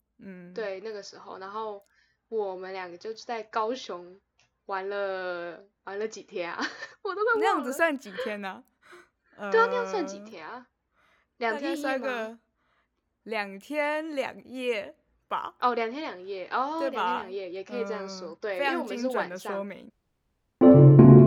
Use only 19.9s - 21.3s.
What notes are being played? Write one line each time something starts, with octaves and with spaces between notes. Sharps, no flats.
C4 F4 A4 D5
C#3 D#4
C#3 A3 B3 C#4 F4 F#4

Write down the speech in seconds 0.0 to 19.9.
嗯，对，那个时候，然后我们两个就在高雄玩了玩了几天啊，我都快那样子算几天呢？对啊，那样算几天啊？两天三个，两天两夜吧？哦，两天两夜，哦，两天两夜也可以这样说，对，因为我们是晚上，